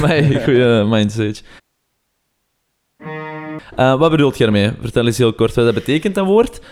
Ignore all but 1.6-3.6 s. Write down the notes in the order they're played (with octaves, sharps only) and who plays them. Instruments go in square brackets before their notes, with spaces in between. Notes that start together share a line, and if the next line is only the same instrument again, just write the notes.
[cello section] D#3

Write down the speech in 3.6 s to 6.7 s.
Eh, wat bedoelt je ermee? Vertel eens heel kort wat dat betekent, dat woord.